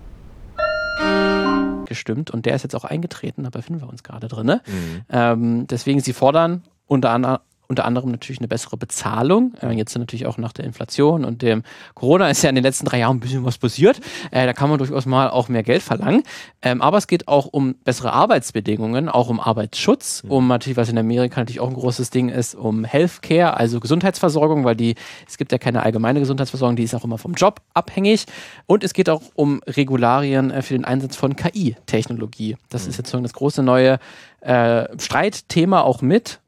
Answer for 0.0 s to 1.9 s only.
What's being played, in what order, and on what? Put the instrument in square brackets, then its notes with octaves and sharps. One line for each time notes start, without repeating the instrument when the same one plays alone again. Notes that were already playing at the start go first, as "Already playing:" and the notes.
[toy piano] D#5 E5 [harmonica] F6
[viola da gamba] G3 D#4
[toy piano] C#4 C6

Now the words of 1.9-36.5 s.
gestimmt und der ist jetzt auch eingetreten, da befinden wir uns gerade drin. Mhm. Ähm, deswegen, sie fordern unter anderem unter anderem natürlich eine bessere Bezahlung. Äh, jetzt natürlich auch nach der Inflation und dem Corona ist ja in den letzten drei Jahren ein bisschen was passiert. Äh, da kann man durchaus mal auch mehr Geld verlangen. Ähm, aber es geht auch um bessere Arbeitsbedingungen, auch um Arbeitsschutz, mhm. um natürlich, was in Amerika natürlich auch ein großes Ding ist, um Healthcare, also Gesundheitsversorgung, weil die, es gibt ja keine allgemeine Gesundheitsversorgung, die ist auch immer vom Job abhängig. Und es geht auch um Regularien äh, für den Einsatz von KI-Technologie. Das mhm. ist jetzt so das große neue äh, Streitthema auch mit.